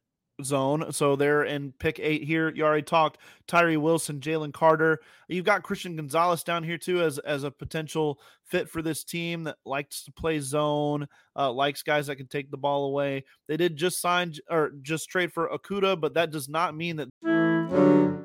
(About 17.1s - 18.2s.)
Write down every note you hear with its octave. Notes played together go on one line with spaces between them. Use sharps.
E3 A3 E4
G2 D3 F#3 C#4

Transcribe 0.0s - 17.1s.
zone. So they're in pick eight here. You already talked Tyree Wilson, Jalen Carter. You've got Christian Gonzalez down here too as as a potential fit for this team that likes to play zone, uh, likes guys that can take the ball away. They did just sign or just trade for Okudah, but that does not mean that